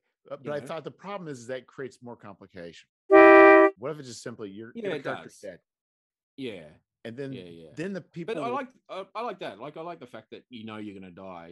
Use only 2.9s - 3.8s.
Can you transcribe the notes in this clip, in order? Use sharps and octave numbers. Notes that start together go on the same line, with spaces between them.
E4 G4 D#5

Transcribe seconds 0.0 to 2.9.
Uh, but I know? thought the problem is that creates more complication.